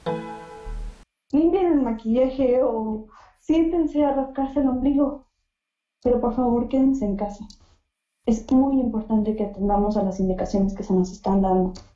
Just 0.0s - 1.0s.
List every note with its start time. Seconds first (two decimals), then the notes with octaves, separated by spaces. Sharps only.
0.07 E3 A3 B4 G#5
0.65 D#1